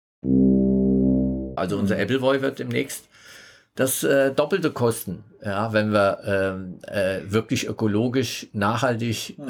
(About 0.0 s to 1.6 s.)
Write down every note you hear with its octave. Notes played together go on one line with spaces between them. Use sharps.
C2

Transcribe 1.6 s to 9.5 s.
Also mhm. unser Appleboy wird demnächst das äh, Doppelte kosten, ja, wenn wir ähm, äh, wirklich ökologisch, nachhaltig mhm.